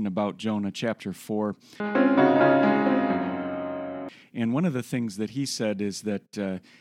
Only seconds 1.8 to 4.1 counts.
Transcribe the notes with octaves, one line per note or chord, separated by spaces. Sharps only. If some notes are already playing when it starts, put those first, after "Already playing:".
Already playing: G#3
C4 C#4 F4
C#3 D#4 F#4
D#4
C#3 C#4 F4
G#3
C4
F#2